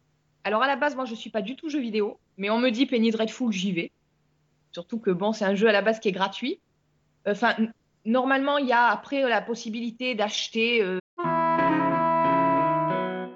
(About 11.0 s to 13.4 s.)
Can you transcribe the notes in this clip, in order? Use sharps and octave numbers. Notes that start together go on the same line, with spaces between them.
F4
E2 E4
C#3 F3 E4
D#4
E4
E2 E4
C#3 F3
D#3
F#3 B3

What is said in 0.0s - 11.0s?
Alors à la base, moi je suis pas du tout jeu vidéo, mais on me dit Penny Dreadful, j'y vais. Surtout que bon, c'est un jeu à la base qui est gratuit. Enfin, normalement, il y a après la possibilité d'acheter